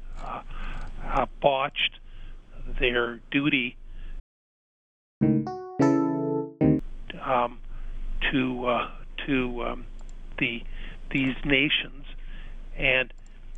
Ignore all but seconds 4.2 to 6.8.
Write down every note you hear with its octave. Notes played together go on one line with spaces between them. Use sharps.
C#2 A2 D#3
F#4
C#3 E3 E4 A4
D2 C3 D#3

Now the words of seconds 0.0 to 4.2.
uh, uh, botched their duty